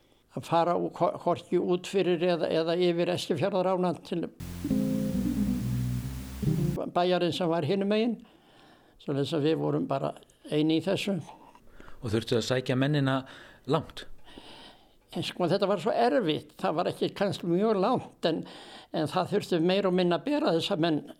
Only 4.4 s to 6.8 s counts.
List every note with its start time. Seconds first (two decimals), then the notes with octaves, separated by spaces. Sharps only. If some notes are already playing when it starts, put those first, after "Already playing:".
Already playing: F1 F2
4.64 D4
4.70 F1 F2 D3 G#3 C4
5.14 B1 B2 G3 B3
5.25 B3 D4
5.37 G#3 C4
5.47 G3 B3
5.58 B1 B2
6.02 C2 C3
6.42 G#3
6.46 C2 C3 D#3 G3
6.58 D3 F3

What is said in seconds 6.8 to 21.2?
bæjarinn sem var hinum megin. Svo þess að við vorum bara eini í þessu. Og þurftu að sækja mennina langt? Sko þetta var svo erfitt, það var ekki kannski mjög langt en, en það þurftu meir og minna að bera þessa menn